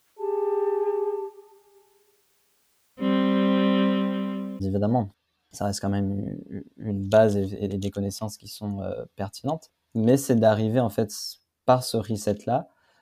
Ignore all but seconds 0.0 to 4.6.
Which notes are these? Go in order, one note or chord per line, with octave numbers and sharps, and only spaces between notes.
G4 G#4 A5
G3 C4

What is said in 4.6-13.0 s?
évidemment. Ça reste quand même une, base et, des connaissances qui sont pertinentes. Mais c'est d'arriver en fait par ce reset-là